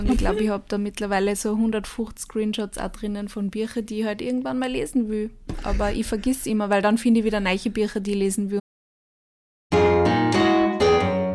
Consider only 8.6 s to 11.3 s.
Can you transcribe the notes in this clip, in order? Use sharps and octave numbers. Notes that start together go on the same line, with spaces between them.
F2 F4 G#4
A#2 D#4
G#3 E4 F#4 D#5 F5 F#5
E2 G#4 B4 D5 G5
F#2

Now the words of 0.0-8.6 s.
Und ich glaube, ich habe da mittlerweile so 150 Screenshots auch drinnen von Büchern, die ich halt irgendwann mal lesen will. Aber ich vergiss immer, weil dann finde ich wieder neue Bücher, die ich lesen will